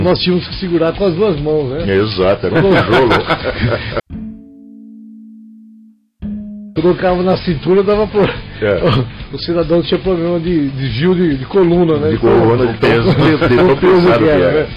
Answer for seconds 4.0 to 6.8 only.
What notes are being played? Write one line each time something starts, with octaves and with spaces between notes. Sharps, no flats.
A3 C#4
G#3